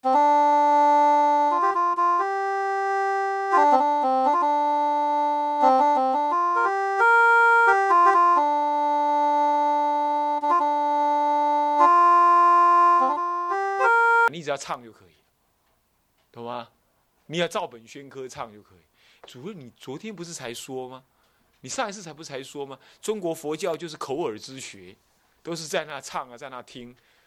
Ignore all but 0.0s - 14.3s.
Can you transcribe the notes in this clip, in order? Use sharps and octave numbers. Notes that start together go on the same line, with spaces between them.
C4
D4
F4
G4
F4
F4
G4
F4
D4
C4
D4
C4
D4
F4
D4
C4
D4
C4
D4
F4
A#4
G4
A#4
G4
F4
G4
F4
D4
D4
F4
D4
F4
C4
D4
F4
G4
C5
A#4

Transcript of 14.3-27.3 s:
你只要唱就可以，懂吗？你要照本宣科唱就可以。主任，你昨天不是才说吗？你上一次才不是才说吗？中国佛教就是口耳之学，都是在那唱啊，在那听，